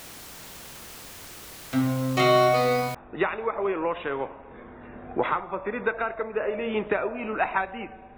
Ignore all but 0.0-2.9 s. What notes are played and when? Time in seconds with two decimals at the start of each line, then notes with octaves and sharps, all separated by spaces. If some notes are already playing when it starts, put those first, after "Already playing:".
1.73 C3
2.17 F#4 D#5 F5
2.54 B3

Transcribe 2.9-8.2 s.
Yani waxa wey loo sheego. Waxaa mufasiriinta qaar ka mida ay leeyihiin ta'wiilu axaadii